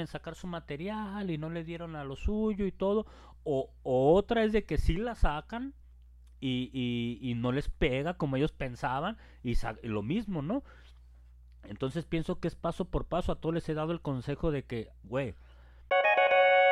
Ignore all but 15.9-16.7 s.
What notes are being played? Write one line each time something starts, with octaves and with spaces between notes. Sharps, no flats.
C#5 F#5
D#5 G#5
C#5 F#5
C#5 F#5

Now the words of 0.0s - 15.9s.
en sacar su material y no le dieron a lo suyo y todo, o, o otra es de que sí la sacan y, y, no les pega como ellos pensaban y, lo mismo, ¿no? Entonces pienso que es paso por paso. A todos les he dado el consejo de que, güey,